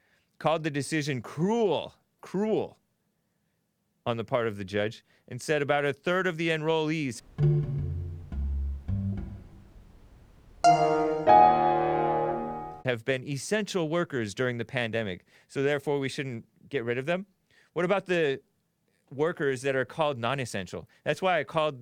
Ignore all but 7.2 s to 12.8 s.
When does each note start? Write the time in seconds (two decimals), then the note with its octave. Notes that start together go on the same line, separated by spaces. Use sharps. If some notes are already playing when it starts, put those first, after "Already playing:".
7.38 D3 F4
7.63 A#2 C#3
7.78 F2
8.32 C#2
8.88 G2
9.17 E4
10.64 D#3 E3 F5
11.27 D#2 A#2 D#5 F#5 G#5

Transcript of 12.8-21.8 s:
have been essential workers during the pandemic. So therefore, we shouldn't get rid of them. What about the workers that are called non-essential? That's why I called